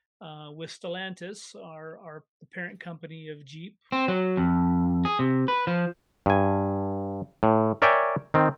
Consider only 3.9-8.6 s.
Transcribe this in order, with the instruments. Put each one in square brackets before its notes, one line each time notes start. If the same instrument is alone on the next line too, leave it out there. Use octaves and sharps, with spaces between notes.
[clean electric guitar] C4
F#3
F2
G#4
C3
B4
F3
[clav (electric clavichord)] G2 G#5
A2
A#4 C#5 D5 E5 G5 G#5
D#3 C4